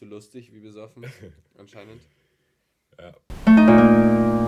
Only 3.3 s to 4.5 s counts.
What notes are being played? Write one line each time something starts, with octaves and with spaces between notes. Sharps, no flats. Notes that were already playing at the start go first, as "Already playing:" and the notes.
A3
D#4
A#2
A#3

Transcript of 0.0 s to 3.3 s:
so lustig wie besoffen, anscheinend. Ja,